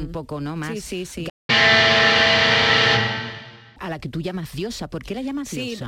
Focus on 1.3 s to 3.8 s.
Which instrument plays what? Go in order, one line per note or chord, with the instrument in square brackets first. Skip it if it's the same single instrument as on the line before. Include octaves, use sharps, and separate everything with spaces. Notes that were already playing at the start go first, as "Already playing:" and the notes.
[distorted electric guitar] A#2 A3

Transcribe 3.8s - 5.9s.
a la que tú llamas diosa. ¿Por qué la llamas Sí, diosa?